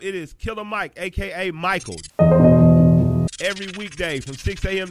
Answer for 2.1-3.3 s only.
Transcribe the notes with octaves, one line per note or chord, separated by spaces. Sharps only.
E2 D#5
C5
B2 D#5
E2
B2
E2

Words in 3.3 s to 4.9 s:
Every weekday from 6 a.m.